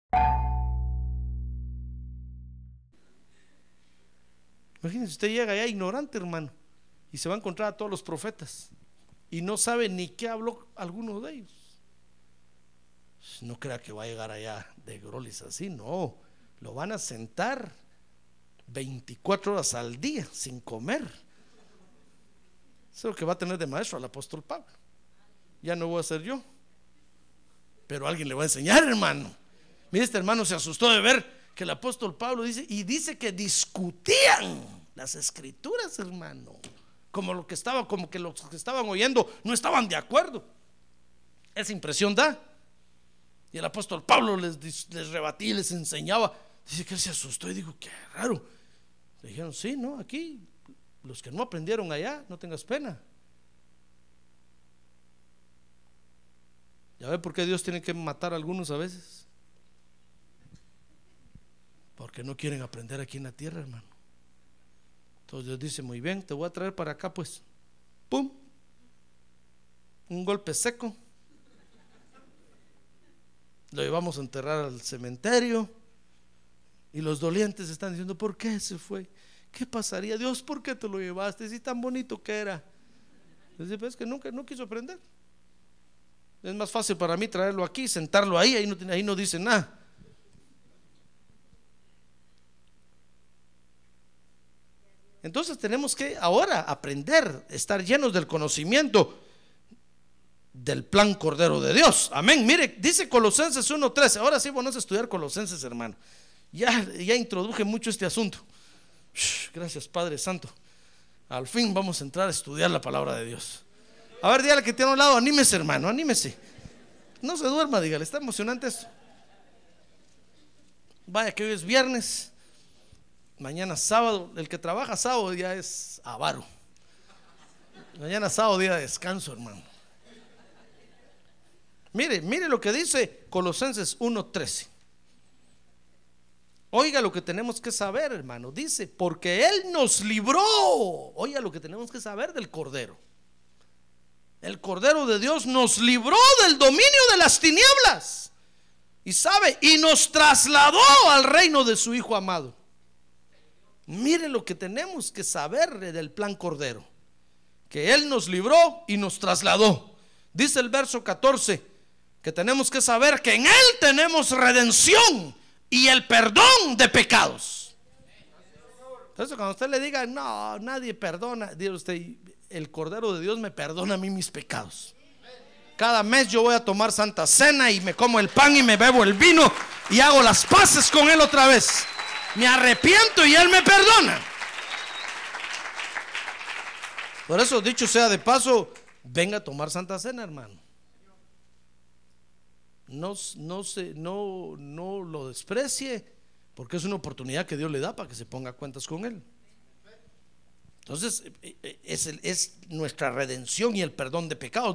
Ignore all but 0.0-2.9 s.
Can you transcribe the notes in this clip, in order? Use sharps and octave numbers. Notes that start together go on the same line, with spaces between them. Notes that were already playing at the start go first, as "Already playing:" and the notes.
B1 F#5 A5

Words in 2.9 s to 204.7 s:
Imagínense, usted llega allá ignorante, hermano, y se va a encontrar a todos los profetas y no sabe ni qué habló alguno de ellos. No crea que va a llegar allá de grolis así, no. Lo van a sentar 24 horas al día sin comer. Es lo que va a tener de maestro al apóstol Pablo. Ya no voy a ser yo pero alguien le va a enseñar, hermano. Mire, este hermano se asustó de ver que el apóstol Pablo dice, y dice que discutían las escrituras, hermano. Como lo que estaba, como que los que estaban oyendo no estaban de acuerdo. Esa impresión da. Y el apóstol Pablo les, les rebatía, les enseñaba. Dice que él se asustó y dijo, qué raro. Le dijeron, sí, no, aquí, los que no aprendieron allá, no tengas pena. ¿Ya ve por qué Dios tiene que matar a algunos a veces? Porque no quieren aprender aquí en la tierra, hermano. Entonces Dios dice, muy bien, te voy a traer para acá, pues. ¡Pum! Un golpe seco. Lo llevamos a enterrar al cementerio. Y los dolientes están diciendo, ¿por qué se fue? ¿Qué pasaría? Dios, ¿por qué te lo llevaste? Si tan bonito que era. Dice, pues que nunca, no quiso aprender. Es más fácil para mí traerlo aquí, sentarlo ahí, ahí no, ahí no dice nada. Entonces tenemos que ahora aprender, estar llenos del conocimiento del plan Cordero de Dios. Amén. Mire, dice Colosenses 1.13. Ahora sí vamos a estudiar Colosenses, hermano. Ya, ya introduje mucho este asunto. Gracias, Padre Santo. Al fin vamos a entrar a estudiar la palabra de Dios. A ver, dígale que tiene a un lado, anímese, hermano, anímese. No se duerma, dígale, está emocionante esto. Vaya que hoy es viernes, mañana sábado, el que trabaja sábado ya es avaro. Mañana sábado día de descanso, hermano. Mire, mire lo que dice Colosenses 1:13. Oiga lo que tenemos que saber, hermano. Dice, porque Él nos libró. Oiga lo que tenemos que saber del Cordero el Cordero de Dios nos libró del dominio de las tinieblas. Y sabe, y nos trasladó al reino de su Hijo amado. Mire lo que tenemos que saber del plan Cordero. Que Él nos libró y nos trasladó. Dice el verso 14 que tenemos que saber que en Él tenemos redención y el perdón de pecados. Entonces cuando usted le diga, no, nadie perdona, diga usted, el Cordero de Dios me perdona a mí mis pecados. Cada mes yo voy a tomar Santa Cena y me como el pan y me bebo el vino y hago las paces con Él otra vez. Me arrepiento y Él me perdona. Por eso, dicho sea de paso, venga a tomar Santa Cena, hermano. No, no, se, no, no lo desprecie, porque es una oportunidad que Dios le da para que se ponga cuentas con Él. Entonces, eh, eh, es, es nuestra redención y el perdón de pecados.